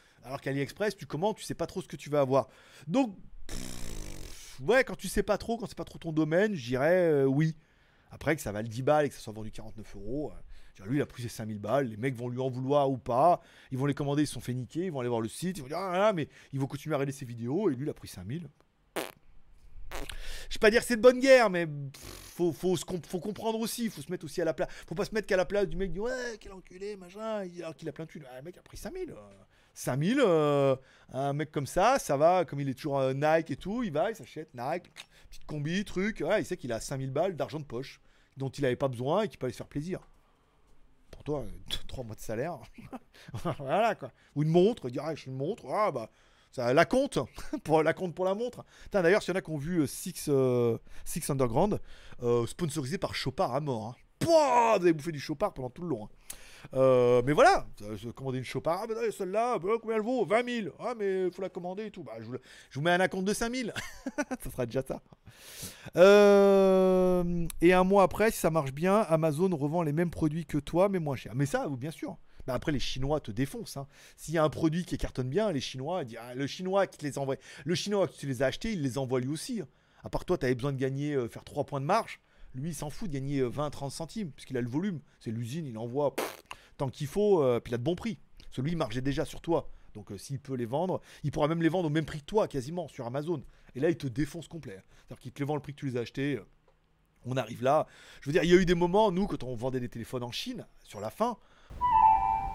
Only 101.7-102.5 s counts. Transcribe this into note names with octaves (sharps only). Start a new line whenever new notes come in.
B5
A5
G5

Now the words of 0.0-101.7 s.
Alors qu'AliExpress, tu commandes, tu sais pas trop ce que tu vas avoir. Donc, ouais, quand tu sais pas trop, quand c'est pas trop ton domaine, je dirais euh, oui. Après, que ça vale 10 balles et que ça soit vendu 49 euros. euh, lui, il a pris ses 5000 balles. Les mecs vont lui en vouloir ou pas. Ils vont les commander, ils se sont fait niquer. Ils vont aller voir le site. Ils vont dire, ah là, là, mais ils vont continuer à regarder ses vidéos. Et lui, il a pris 5000. Je vais pas dire que c'est de bonne guerre, mais faut, faut, se faut comprendre aussi. Faut se mettre aussi à la place. Faut pas se mettre qu'à la place du mec dit, ouais, quel enculé, machin. Alors qu'il a plein de thunes. Ah, le mec a pris 5000. euh, 5000, euh, un mec comme ça, ça va. Comme il est toujours euh, Nike et tout, il va, il s'achète Nike, petite combi, truc. Ouais, il sait qu'il a 5000 balles d'argent de poche dont il avait pas besoin et qui peut aller se faire plaisir. Pour toi, 3 mois de salaire. voilà quoi. Ou une montre, dire ah, j'ai une montre, ah bah la compte pour la compte pour la montre. D'ailleurs, s'il y en a qui ont vu euh, Six, euh, Six Underground, euh, sponsorisé par Chopard à mort. Hein. Vous avez bouffé du Chopard pendant tout le long. hein. Euh, mais voilà, euh, je commandais une Chopard. Ah, non, celle-là, bah, combien elle vaut? 20 000. Ah, mais il faut la commander et tout. Bah, je, vous, mets un acompte de 5 000. ça sera déjà ça. Euh, et un mois après, si ça marche bien, Amazon revend les mêmes produits que toi, mais moins cher. Mais ça, bien sûr. Bah après, les Chinois te défoncent. hein. S'il y a un produit qui cartonne bien, les Chinois, disent, ah, le Chinois qui te les envoie, le Chinois qui te les a achetés, il les envoie lui aussi. hein. À part toi, tu avais besoin de gagner, faire 3 points de marge. Lui, il s'en fout de gagner 20-30 centimes, puisqu'il a le volume. C'est l'usine, il envoie tant qu'il faut, euh, puis il a de bons prix. Celui, il margeait déjà sur toi. Donc, euh, s'il peut les vendre, il pourra même les vendre au même prix que toi, quasiment, sur Amazon. Et là, il te défonce complet. C'est-à-dire qu'il te les vend le prix que tu les as achetés. euh, On arrive là. Je veux dire, il y a eu des moments, nous, quand on vendait des téléphones en Chine, sur la fin,